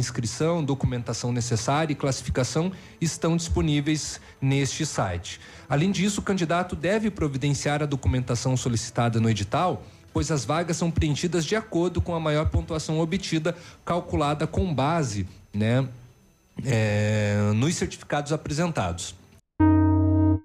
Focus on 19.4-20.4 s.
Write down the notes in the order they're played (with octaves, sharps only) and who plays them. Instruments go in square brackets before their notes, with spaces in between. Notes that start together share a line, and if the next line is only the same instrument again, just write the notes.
[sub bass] F#2 [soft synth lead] D#4